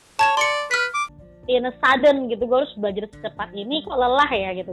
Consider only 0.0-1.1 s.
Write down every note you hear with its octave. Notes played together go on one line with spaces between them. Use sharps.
C#5 A5 G#6 E7
D5 C6 C#7
B4 F6 B6
D6